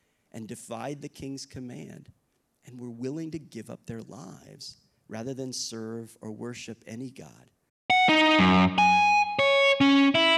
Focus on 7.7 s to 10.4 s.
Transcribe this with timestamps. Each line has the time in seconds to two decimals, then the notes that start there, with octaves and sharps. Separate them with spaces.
7.90 F#5
8.09 D#4
8.39 F#2
8.78 G#5
9.39 C#5
9.81 C#4
10.15 E4